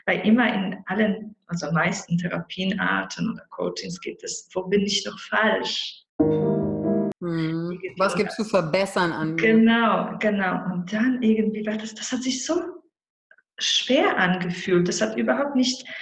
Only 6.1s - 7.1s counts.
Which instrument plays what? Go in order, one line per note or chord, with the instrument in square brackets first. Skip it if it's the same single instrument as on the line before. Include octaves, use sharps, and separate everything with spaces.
[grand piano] G#1 [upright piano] D#3
[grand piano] G#2 G3 A#3 E4
G#1
G#2 G3 A#3 E4